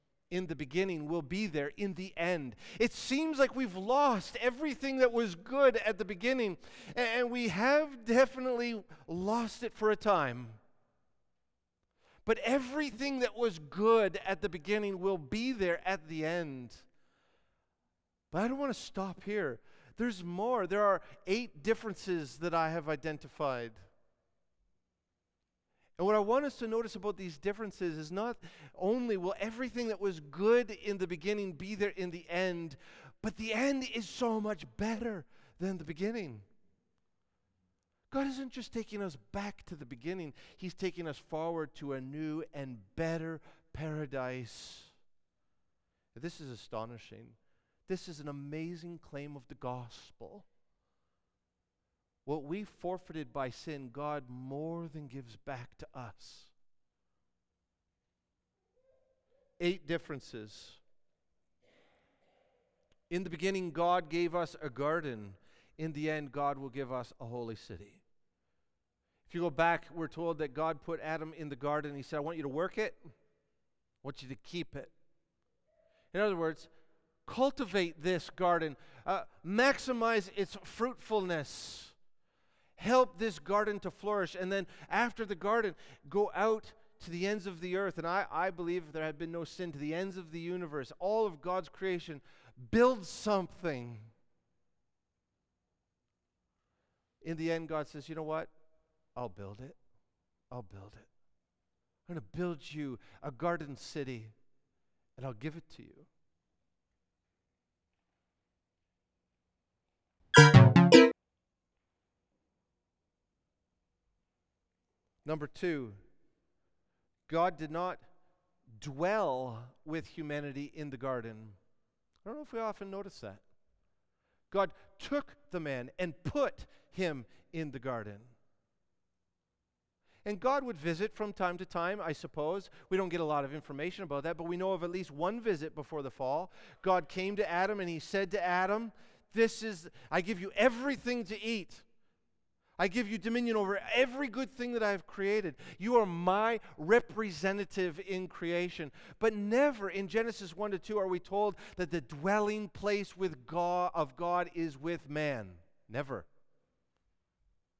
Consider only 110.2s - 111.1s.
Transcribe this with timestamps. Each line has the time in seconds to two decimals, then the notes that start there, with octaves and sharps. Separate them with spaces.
110.34 D3 A#4 B5 F6 G6 G#6
110.54 A2 C3 F#3
110.76 C#3 F3
110.92 C4 E4 A#4 B4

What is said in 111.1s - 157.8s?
Number two, God did not dwell with humanity in the garden. I don't know if we often notice that. God took the man and put him in the garden. And God would visit from time to time, I suppose. We don't get a lot of information about that, but we know of at least one visit before the fall. God came to Adam and he said to Adam, This is, I give you everything to eat. I give you dominion over every good thing that I have created. You are my representative in creation. But never in Genesis 1 to 2 are we told that the dwelling place with God of God is with man. Never.